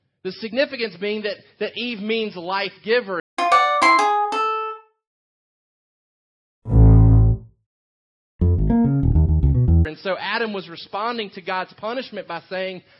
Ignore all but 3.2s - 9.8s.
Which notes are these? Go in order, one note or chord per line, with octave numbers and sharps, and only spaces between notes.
F4
D5 F#5
E4 C6
G#4
A4
A1
F2
G#1
A#3
C#3
D#1
D#2
D#2
C#2
B2
E2